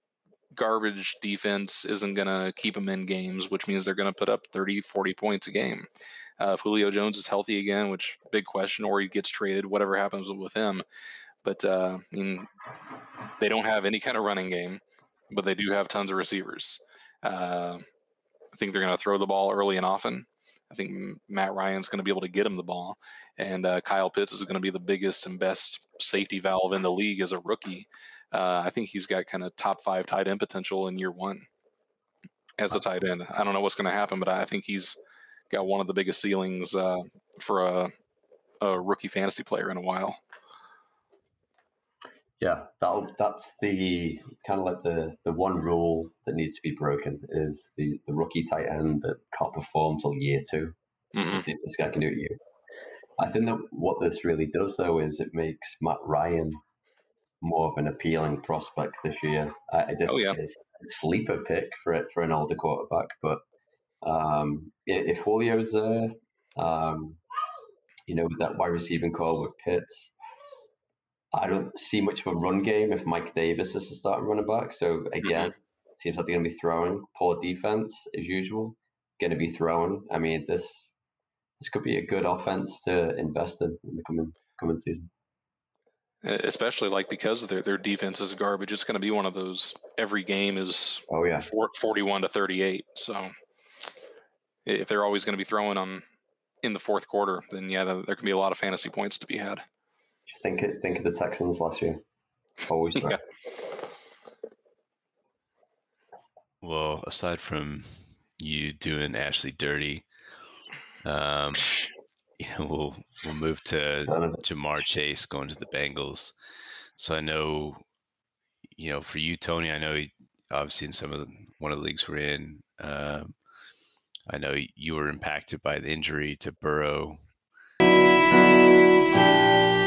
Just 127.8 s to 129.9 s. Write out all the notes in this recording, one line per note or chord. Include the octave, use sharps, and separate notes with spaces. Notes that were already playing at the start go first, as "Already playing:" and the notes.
Already playing: D3 F#3 B3 D#4 E4 F#4
D3 F#3 B3 D#4 F#4
A#2 F3 A#3 D4 G4